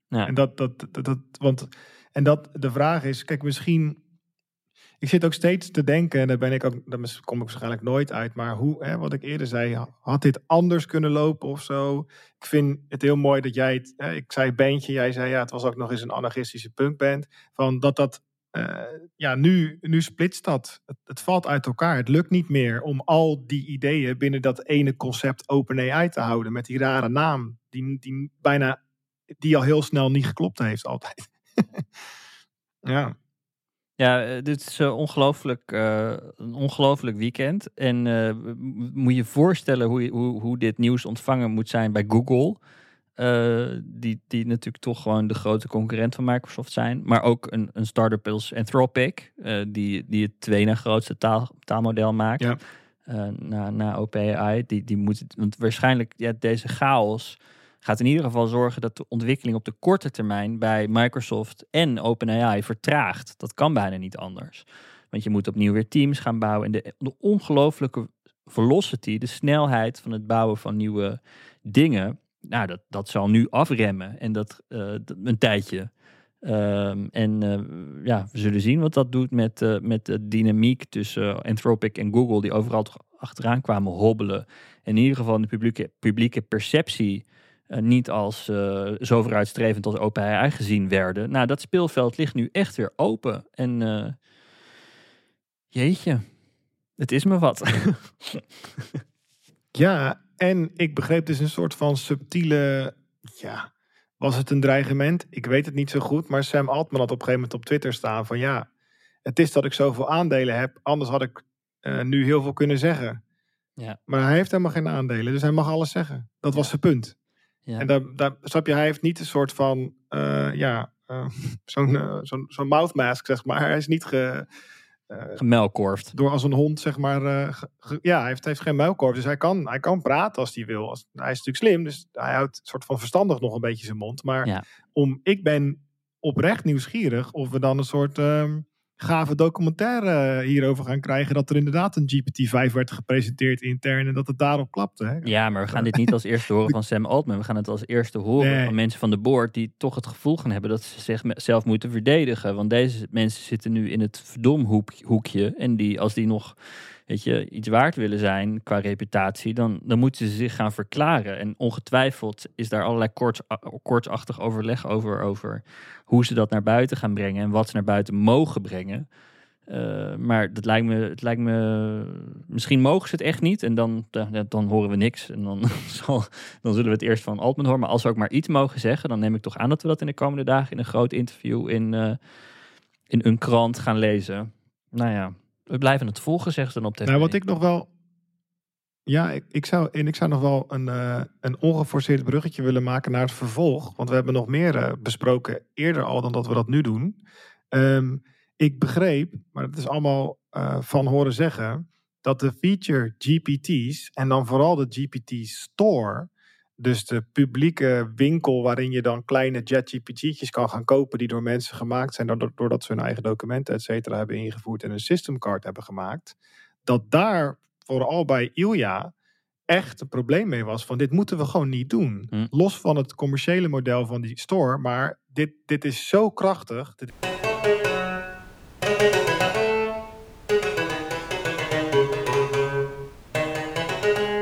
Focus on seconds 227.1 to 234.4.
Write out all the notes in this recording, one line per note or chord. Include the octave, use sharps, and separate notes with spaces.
F#3
A3
G#3
F#3
F#3
G#3
G#3
F#3
E3
F#3
A3
G#3
F#3
E3
D#3
E3
F#3
E3
D#3
D#3
C#3
D#3
B2
C#3
C#3
D#3
D#3
E3
F#3
G#3
G#3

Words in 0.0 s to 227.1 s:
Ja. En dat, dat, dat, dat, want, en dat de vraag is, kijk, misschien ik zit ook steeds te denken, en daar ben ik ook, daar kom ik waarschijnlijk nooit uit, maar hoe, hè, wat ik eerder zei, had dit anders kunnen lopen of zo? Ik vind het heel mooi dat jij het, hè, ik zei bandje, jij zei ja, het was ook nog eens een anarchistische punkband, van dat dat, uh, ja, nu, nu splitst dat. Het, het, valt uit elkaar. Het lukt niet meer om al die ideeën binnen dat ene concept OpenAI te houden, met die rare naam, die, die bijna, die al heel snel niet geklopt heeft altijd. ja. Ja, eh, dit is uh, ongelooflijk, uh, een ongelooflijk weekend. En uh, moet je voorstellen hoe, hoe, hoe dit nieuws ontvangen moet zijn bij Google. die, die natuurlijk toch gewoon de grote concurrent van Microsoft zijn. Maar ook een, een start-up als Anthropic, die, die het tweede grootste taal, taalmodel maakt. Ja. na, na OpenAI. Die, die moet, want waarschijnlijk ja, deze chaos gaat in ieder geval zorgen dat de ontwikkeling op de korte termijn bij Microsoft en OpenAI vertraagt. Dat kan bijna niet anders. Want je moet opnieuw weer teams gaan bouwen. En de, de ongelooflijke velocity, de snelheid van het bouwen van nieuwe dingen, nou, dat, dat zal nu afremmen. En dat, uh, een tijdje. Um, en uh, ja, we zullen zien wat dat doet met, uh, met de dynamiek tussen Anthropic en Google, die overal achteraan kwamen hobbelen. En in ieder geval de publieke, publieke perceptie niet als zo vooruitstrevend als OpenAI gezien werden. Nou, dat speelveld ligt nu echt weer open. En jeetje, het is me wat. ja, en ik begreep dus een soort van subtiele, ja, was het een dreigement? Ik weet het niet zo goed, maar Sam Altman had op een gegeven moment op Twitter staan van ja, het is dat ik zoveel aandelen heb, anders had ik uh, nu heel veel kunnen zeggen. Ja. Maar hij heeft helemaal geen aandelen, dus hij mag alles zeggen. Dat was zijn punt. Ja. En daar, daar, snap je, hij heeft niet een soort van, uh, ja, uh, zo'n uh, zo'n zo'n mouthmask, zeg maar. Hij is niet ge, gemelkorfd. door als een hond, zeg maar. eh, ge- ja, hij heeft, heeft geen muilkorf, dus hij kan, hij kan praten als hij wil. Als, hij is natuurlijk slim, dus hij houdt een soort van verstandig nog een beetje zijn mond. Maar Ja. om, ik ben oprecht nieuwsgierig of we dan een soort ehm, gave documentaire hierover gaan krijgen. Dat er inderdaad een GPT-5 werd gepresenteerd intern en dat het daarop klapte. Hè? Ja, maar we gaan dit niet als eerste horen van Sam Altman. We gaan het als eerste horen Nee. van mensen van de board die toch het gevoel gaan hebben dat ze zichzelf moeten verdedigen. Want deze mensen zitten nu in het verdomhoekje. En die, als die nog weet je, iets waard willen zijn qua reputatie, dan, dan moeten ze zich gaan verklaren. En ongetwijfeld is daar allerlei koorts, koortsachtig overleg over, over hoe ze dat naar buiten gaan brengen en wat ze naar buiten mogen brengen. Uh, maar dat lijkt me, het lijkt me, misschien mogen ze het echt niet en dan, dan, dan horen we niks. En dan, dan zullen we het eerst van Altman horen. Maar als we ook maar iets mogen zeggen, dan neem ik toch aan dat we dat in de komende dagen in een groot interview in, uh, in een krant gaan lezen. Nou ja, we blijven het volgen, zegt ze dan op tv. Nou, wat ik nog wel. Ja, ik, ik, zou, en ik zou nog wel een, uh, een ongeforceerd bruggetje willen maken naar het vervolg. Want we hebben nog meer uh, besproken eerder al dan dat we dat nu doen. Um, ik begreep, maar het is allemaal uh, van horen zeggen, dat de feature GPT's en dan vooral de GPT Store, dus de publieke winkel waarin je dan kleine JetGPT'tjes kan gaan kopen die door mensen gemaakt zijn, doordat ze hun eigen documenten et cetera hebben ingevoerd en een systemcard hebben gemaakt, dat daar vooral bij Ilja echt een probleem mee was van dit moeten we gewoon niet doen. Hm. Los van het commerciële model van die store, maar dit, dit is zo krachtig, dit